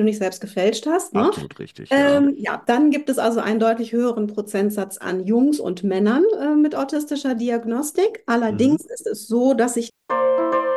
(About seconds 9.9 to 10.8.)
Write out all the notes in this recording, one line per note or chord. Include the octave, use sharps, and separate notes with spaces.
A#3 C5 D5
E4
C5 D5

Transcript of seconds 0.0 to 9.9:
nicht selbst gefälscht hast, ne? Absolut richtig. ja. Ähm, ja, dann gibt es also einen deutlich höheren Prozentsatz an Jungs und Männern äh, mit autistischer Diagnostik. Allerdings ist es so, dass sich